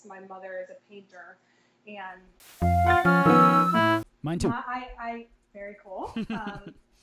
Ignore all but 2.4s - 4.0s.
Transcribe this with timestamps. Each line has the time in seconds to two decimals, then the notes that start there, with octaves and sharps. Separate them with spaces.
2.62 F2 F5
2.86 F4 F#5 A6
3.05 F3 C#4 F6
3.26 D#3 F3 B3 E6
3.74 A2 E4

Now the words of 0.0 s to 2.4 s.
My mother is a painter, and